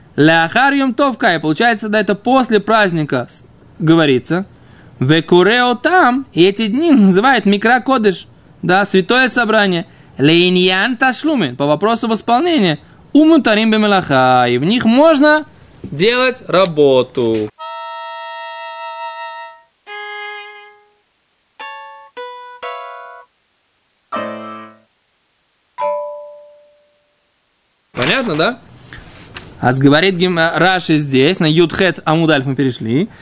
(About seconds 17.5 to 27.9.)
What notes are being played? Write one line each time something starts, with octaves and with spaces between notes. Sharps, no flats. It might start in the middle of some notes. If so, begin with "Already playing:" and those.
E5 A#5
G#4 C6
C#5 A5
B4
B4 C#5 E5 F5
A2 C5 D5 D#5 D6 E6
D5 A5 B5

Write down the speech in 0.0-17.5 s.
Ляхар и получается, да, это после праздника говорится. Векурео там, и эти дни называют Микра Кодыш, да, святое собрание. Лейньян Ташлумин, по вопросу восполнения. Умутарим бемелаха, и в них можно делать работу.